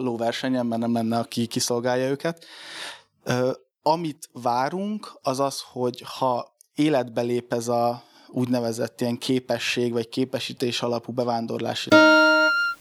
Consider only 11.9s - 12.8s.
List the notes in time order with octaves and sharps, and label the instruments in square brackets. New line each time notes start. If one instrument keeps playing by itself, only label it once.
[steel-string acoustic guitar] D#4 [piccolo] F6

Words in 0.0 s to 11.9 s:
lóversenyen, mert nem lenne, aki kiszolgálja őket. Amit várunk, az az, hogy ha életbe lép ez a úgynevezett ilyen képesség vagy képesítés alapú bevándorlási